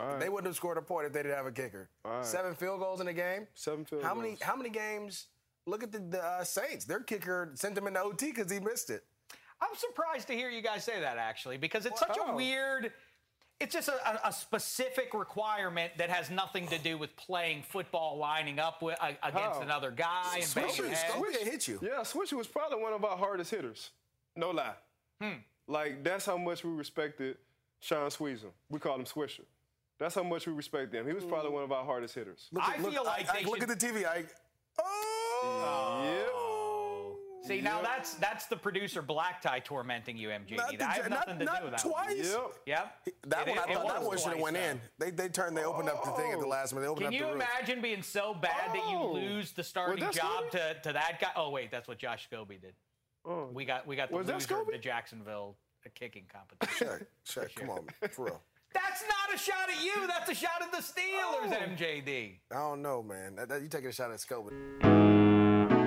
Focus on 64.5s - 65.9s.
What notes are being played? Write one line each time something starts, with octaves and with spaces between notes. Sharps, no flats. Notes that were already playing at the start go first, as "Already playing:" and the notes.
Already playing: C#3
G#2 E3 G#3 B3 D#4 F#4
B2 A3 D#4 F#4